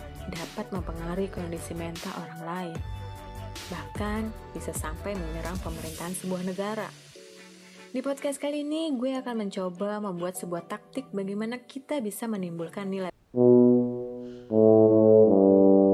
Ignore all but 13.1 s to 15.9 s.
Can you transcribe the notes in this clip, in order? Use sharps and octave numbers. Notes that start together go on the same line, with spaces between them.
B2
A2
A2
G2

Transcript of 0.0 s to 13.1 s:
dapat mempengaruhi kondisi mental orang lain, bahkan bisa sampai menyerang pemerintahan sebuah negara. Di podcast kali ini, gue akan mencoba membuat sebuah taktik bagaimana kita bisa menimbulkan nilai